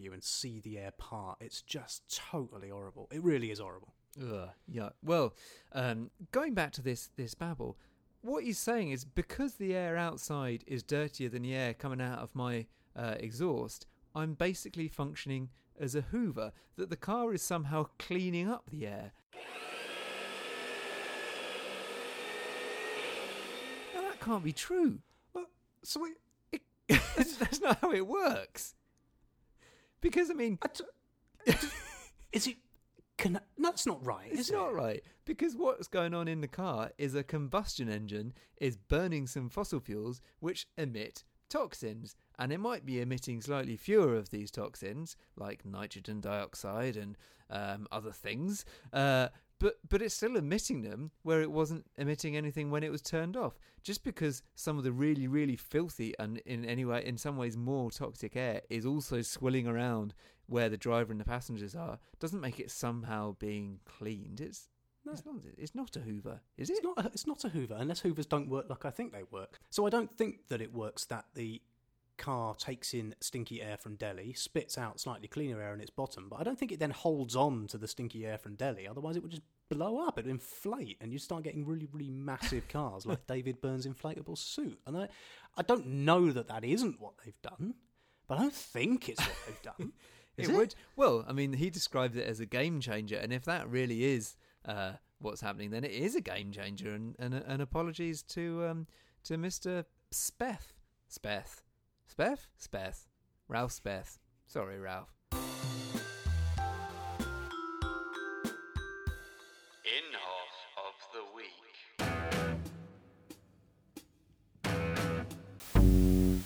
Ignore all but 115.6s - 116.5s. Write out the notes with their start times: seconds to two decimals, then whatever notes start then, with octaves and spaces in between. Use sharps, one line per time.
115.75 G#1 F#2